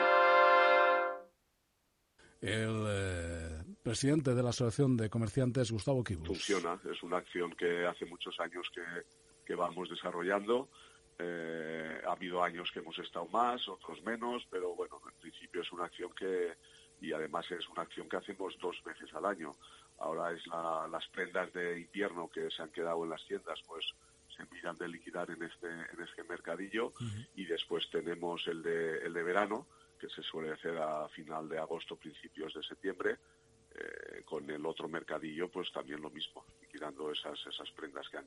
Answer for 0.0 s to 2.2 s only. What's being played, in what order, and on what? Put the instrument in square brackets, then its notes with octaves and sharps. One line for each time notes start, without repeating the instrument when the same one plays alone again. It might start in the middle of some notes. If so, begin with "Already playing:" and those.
Already playing: [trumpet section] G3 D4 F4 C5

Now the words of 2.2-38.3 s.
el eh, presidente de la Asociación de Comerciantes, Gustavo Kibus. Funciona, es una acción que hace muchos años que, que vamos desarrollando. Eh, ha habido años que hemos estado más, otros menos, pero bueno, en principio es una acción que, y además es una acción que hacemos dos veces al año. Ahora es las prendas de invierno que se han quedado en las tiendas, pues se miran de liquidar en este en este mercadillo y después tenemos el de el de verano que se suele hacer a final de agosto, principios de septiembre, eh, con el otro mercadillo, pues también lo mismo, liquidando esas, esas prendas que han